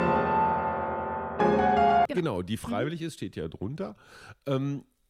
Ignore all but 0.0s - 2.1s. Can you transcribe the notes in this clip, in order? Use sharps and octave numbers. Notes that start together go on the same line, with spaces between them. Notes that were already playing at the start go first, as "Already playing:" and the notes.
Already playing: F1 D#2 C#3 F3 A5
D#2 C#3 F3 G#3 G#5
F#5
F5
F5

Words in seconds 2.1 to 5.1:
Genau. genau. die freiwillig mhm. ist, steht ja drunter. Ähm,